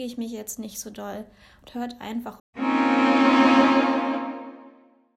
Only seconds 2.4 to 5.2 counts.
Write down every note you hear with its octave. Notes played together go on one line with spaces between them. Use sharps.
A#3 C4 C#4 D#4 F4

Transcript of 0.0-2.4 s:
ich mich jetzt nicht so doll. Und hört einfach